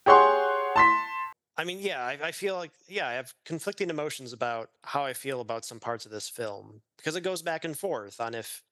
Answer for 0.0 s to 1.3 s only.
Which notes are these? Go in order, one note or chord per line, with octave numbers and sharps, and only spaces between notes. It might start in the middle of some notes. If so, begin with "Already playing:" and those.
G4 G#4 C#5 F#5 C6 C#6
A5 C6 B6